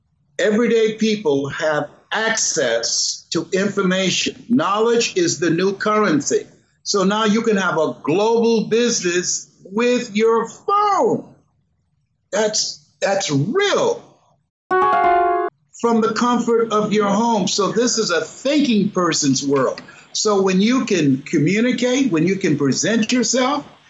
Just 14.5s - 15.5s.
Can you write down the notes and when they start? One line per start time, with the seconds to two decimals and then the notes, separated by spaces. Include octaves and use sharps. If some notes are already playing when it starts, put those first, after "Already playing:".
14.71 F#4
14.82 G#4
14.93 F5
15.04 F4